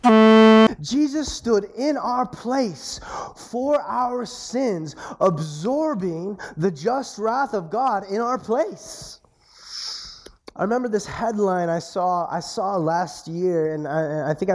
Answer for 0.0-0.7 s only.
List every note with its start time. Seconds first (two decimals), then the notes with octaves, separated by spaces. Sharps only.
0.04 B3
0.09 A3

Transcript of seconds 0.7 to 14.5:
Jesus stood in our place for our sins, absorbing the just wrath of God in our place. I remember this headline I saw I saw last year, and I, I, think I